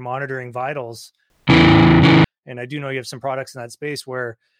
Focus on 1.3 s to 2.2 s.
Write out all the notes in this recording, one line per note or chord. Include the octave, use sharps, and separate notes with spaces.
E2 C#3 E3
C#3 E3